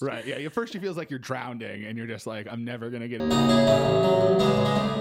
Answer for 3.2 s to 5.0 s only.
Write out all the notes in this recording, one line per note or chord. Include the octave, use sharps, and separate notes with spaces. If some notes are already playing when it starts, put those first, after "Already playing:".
Already playing: D#2
C#3 D#4 F#4
C#3 E4 G#4
A1 A3 C#4
A1
F#3
A1
C#2 G#3 B3
C#2
G#3
C#2 A3